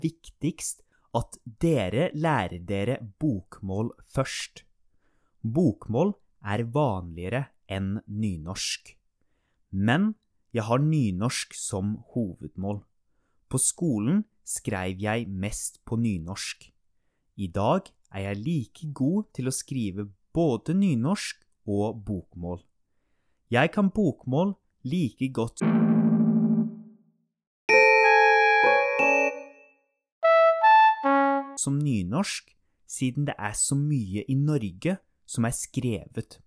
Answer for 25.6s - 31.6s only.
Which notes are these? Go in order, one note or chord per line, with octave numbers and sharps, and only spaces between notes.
E3 G3 A3 A#3 G4
A4 C5 A#6 D7 D#7
G#5
B4 C#5
C#4 D5 E7
E5
A5
C#4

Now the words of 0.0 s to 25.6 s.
viktigst at dere lærer dere bokmål først. Bokmål er vanligere enn nynorsk. Men jeg har nynorsk som hovedmål. På skolen skrev jeg mest på nynorsk. I dag er jeg like god til å skrive både nynorsk og bokmål. Jeg kan bokmål like godt